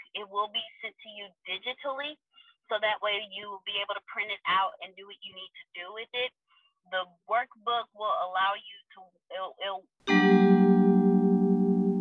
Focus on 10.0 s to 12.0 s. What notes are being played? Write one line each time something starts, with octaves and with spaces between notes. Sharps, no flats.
F#3 G3 A#3 D4 G4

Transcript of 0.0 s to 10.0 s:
It will be sent to you digitally, so that way you will be able to print it out and do what you need to do with it. The workbook will allow you to, it'll, it'll,